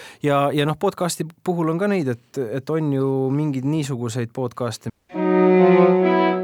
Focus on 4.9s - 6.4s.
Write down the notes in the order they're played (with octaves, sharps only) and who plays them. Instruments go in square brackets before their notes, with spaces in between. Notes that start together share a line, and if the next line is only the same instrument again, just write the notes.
[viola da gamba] F#3 [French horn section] D#4
[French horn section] F3
B3 E4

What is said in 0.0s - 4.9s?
ja, ja noh, podcast'i puhul on ka neid, et, et on ju mingeid niisuguseid podcast'e,